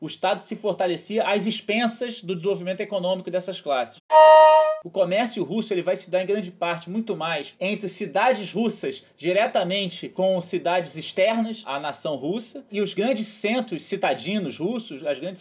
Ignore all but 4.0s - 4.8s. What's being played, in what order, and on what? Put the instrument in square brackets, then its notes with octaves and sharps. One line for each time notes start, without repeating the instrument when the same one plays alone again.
[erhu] D#5 [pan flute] A#5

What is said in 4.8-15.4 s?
O comércio russo ele vai se dar em grande parte muito mais entre cidades russas diretamente com cidades externas à nação russa e os grandes centros citadinos russos, as grandes